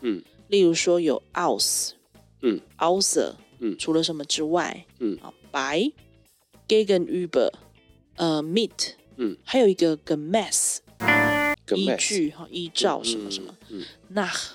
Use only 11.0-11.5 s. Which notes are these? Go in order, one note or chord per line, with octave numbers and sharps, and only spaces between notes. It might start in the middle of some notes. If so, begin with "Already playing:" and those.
Already playing: A2 F#3 A#3
D4